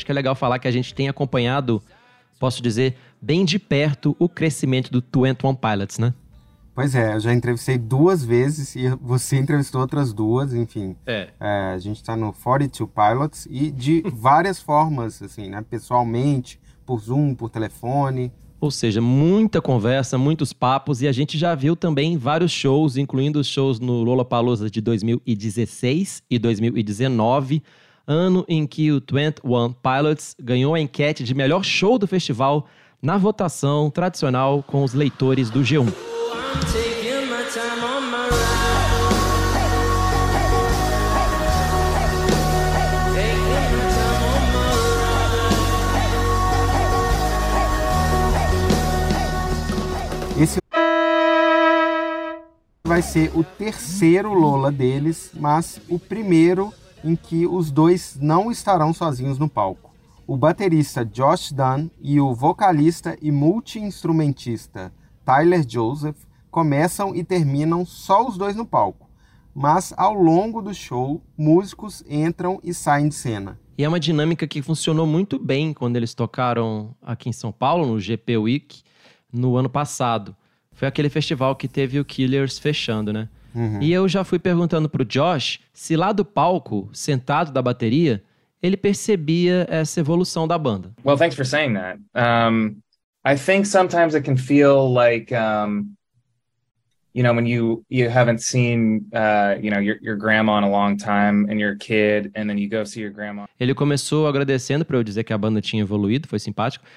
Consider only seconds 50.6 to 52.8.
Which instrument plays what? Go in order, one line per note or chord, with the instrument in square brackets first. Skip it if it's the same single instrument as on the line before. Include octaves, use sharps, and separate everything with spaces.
[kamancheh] E4 D#5